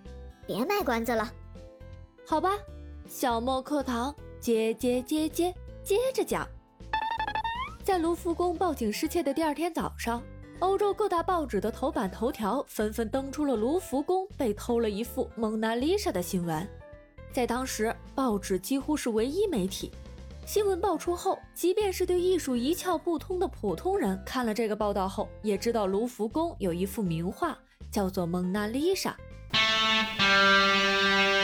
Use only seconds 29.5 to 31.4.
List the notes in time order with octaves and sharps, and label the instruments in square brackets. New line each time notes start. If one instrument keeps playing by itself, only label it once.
[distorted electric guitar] A3
G3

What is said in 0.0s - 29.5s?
别卖关子了，好吧。小莫课堂接接接接接着讲。在卢浮宫报警失窃的第二天早上，欧洲各大报纸的头版头条纷纷登出了卢浮宫被偷了一幅蒙娜丽莎的新闻。在当时，报纸几乎是唯一媒体。新闻爆出后，即便是对艺术一窍不通的普通人，看了这个报道后，也知道卢浮宫有一幅名画叫做《蒙娜丽莎》。